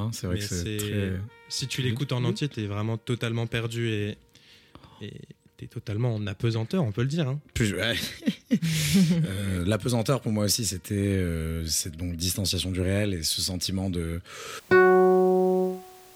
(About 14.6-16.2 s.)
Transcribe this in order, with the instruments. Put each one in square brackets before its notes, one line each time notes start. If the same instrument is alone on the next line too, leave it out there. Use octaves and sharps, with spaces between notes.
[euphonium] F#3 [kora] F#4